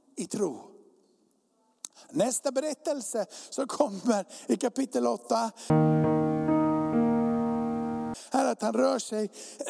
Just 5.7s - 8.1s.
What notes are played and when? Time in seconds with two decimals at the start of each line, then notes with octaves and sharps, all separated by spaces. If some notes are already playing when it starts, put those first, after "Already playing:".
Already playing: D#3 A#3
6.04 D#3
6.48 D#4
6.92 A#3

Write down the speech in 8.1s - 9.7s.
är att han rör sig,